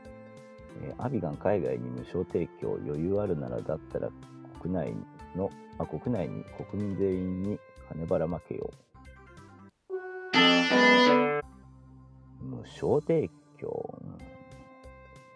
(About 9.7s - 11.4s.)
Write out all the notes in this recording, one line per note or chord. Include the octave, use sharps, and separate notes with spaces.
F#4
F2 D4 A4
F#2 G#3 B3
D3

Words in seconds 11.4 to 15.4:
う。無償提供？